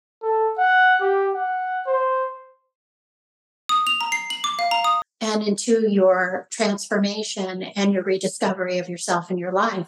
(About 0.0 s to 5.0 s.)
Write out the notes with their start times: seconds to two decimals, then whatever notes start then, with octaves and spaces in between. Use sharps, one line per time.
0.23 A4
0.58 F#5
1.01 G4
1.35 F#5
1.87 C5
3.69 D#6
3.87 F7
4.01 A#5
4.12 C7
4.30 F#7
4.44 D6
4.59 F5
4.71 A#5
4.84 D#6